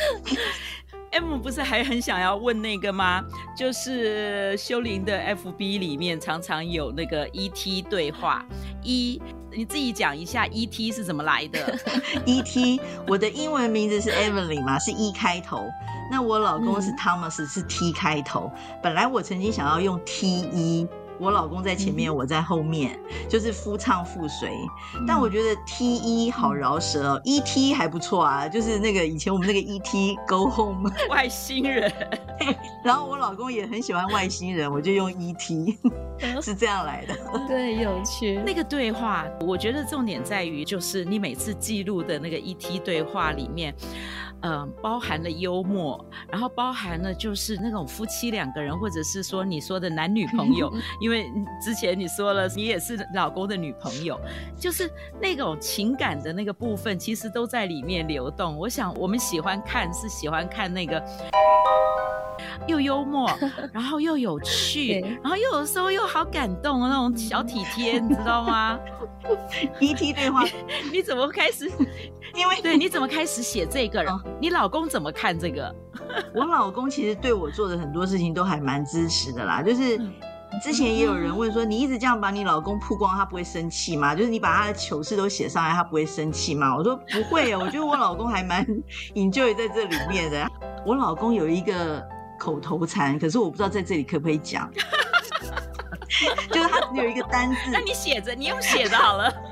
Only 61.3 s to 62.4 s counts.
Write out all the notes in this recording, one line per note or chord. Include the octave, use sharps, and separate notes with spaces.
D#5 G5 B5
C5 D#5 G5 C6 D#6
F#5 C6 F#6